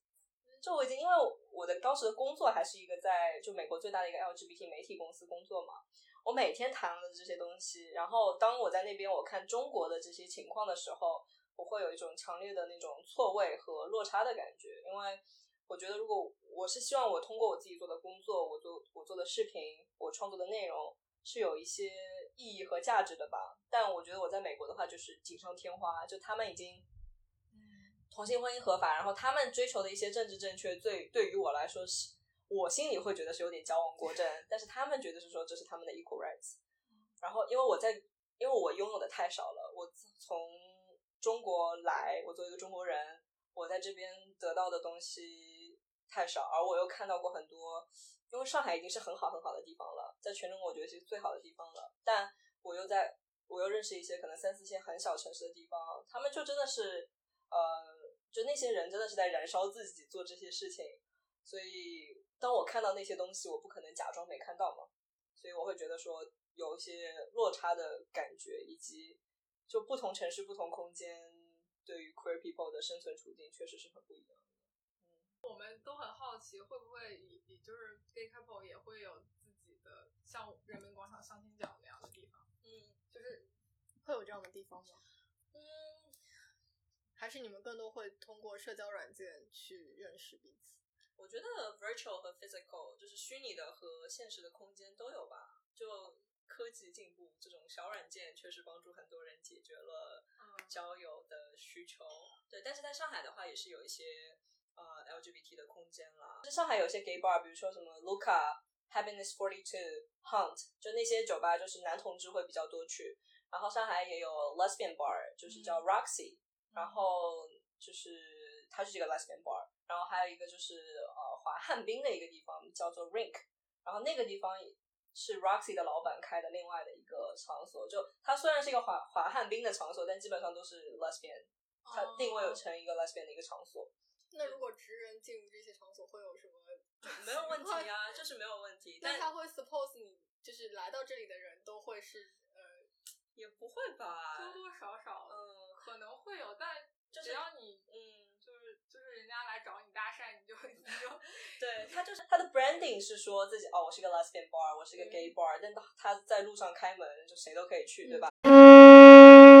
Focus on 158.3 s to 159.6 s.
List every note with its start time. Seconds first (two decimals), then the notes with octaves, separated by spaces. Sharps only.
158.50 C#4